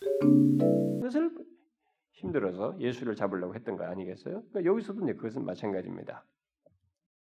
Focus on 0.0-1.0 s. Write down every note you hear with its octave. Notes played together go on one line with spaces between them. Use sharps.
G4 G#4 C#5
C#3 A#3 C4 D4
G3 E4 A4 B4 D5 E5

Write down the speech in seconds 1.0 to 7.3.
것을 힘들어서 예수를 잡으려고 했던 거 아니겠어요? 그러니까 여기서도 이제 그것은 마찬가지입니다.